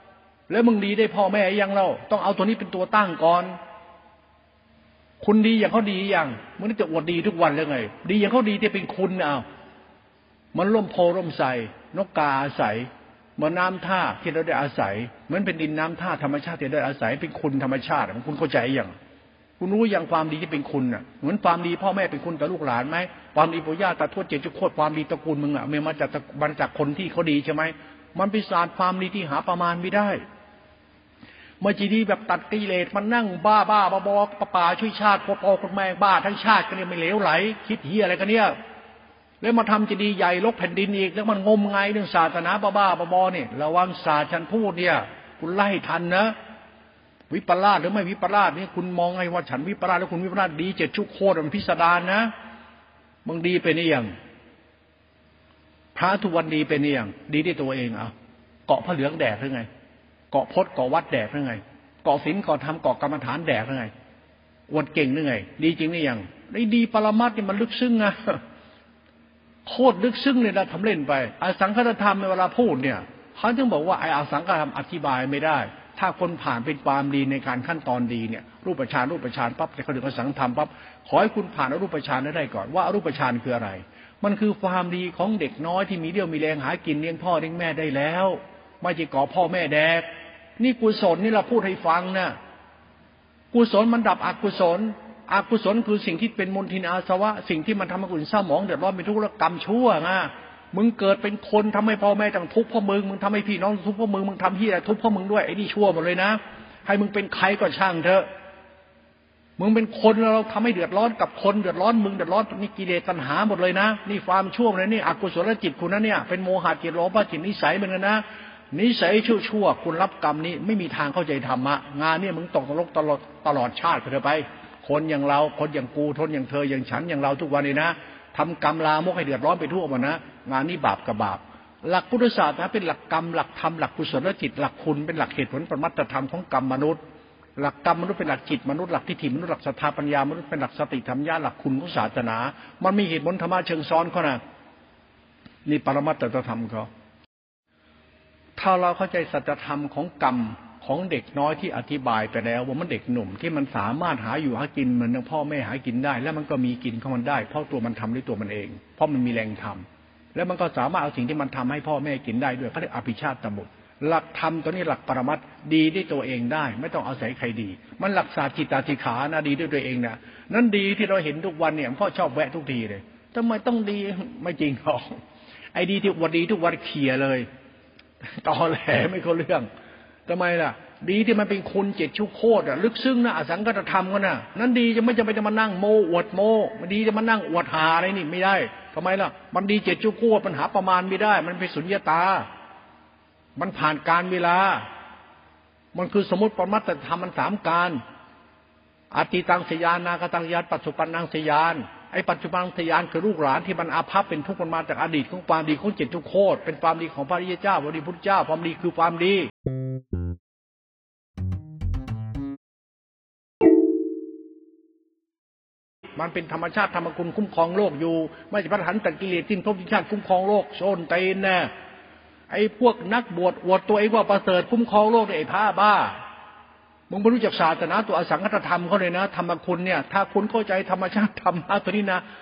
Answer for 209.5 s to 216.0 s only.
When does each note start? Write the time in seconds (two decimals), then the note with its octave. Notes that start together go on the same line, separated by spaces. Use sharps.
209.66 C3
210.13 F2
211.37 F#2
211.52 D#3
211.81 F1
211.94 C3
212.08 A2
212.35 C#3
213.61 D#4 E4 F#4 A4